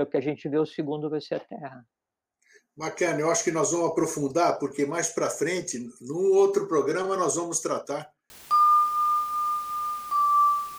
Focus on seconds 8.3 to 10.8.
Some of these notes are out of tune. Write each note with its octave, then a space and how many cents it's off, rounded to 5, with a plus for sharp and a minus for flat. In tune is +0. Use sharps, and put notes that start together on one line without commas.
D6 +45
D6 -10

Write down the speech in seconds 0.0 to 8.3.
o que a gente vê, o segundo vai ser a Terra. Bacana, eu acho que nós vamos aprofundar, porque mais para frente, num outro programa, nós vamos tratar